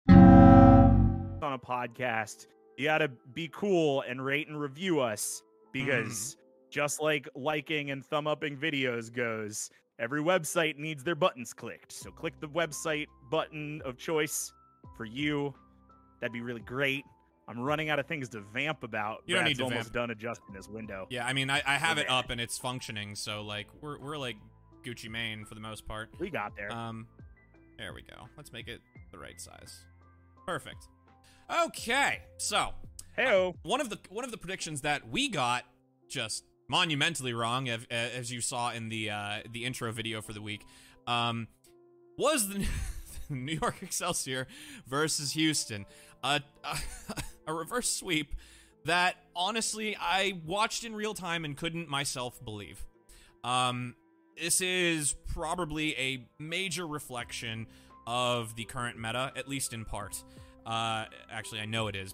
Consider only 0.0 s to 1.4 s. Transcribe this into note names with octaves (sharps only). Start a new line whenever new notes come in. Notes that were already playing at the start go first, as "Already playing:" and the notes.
F#1 F#2 A2 F#3 A#3 C4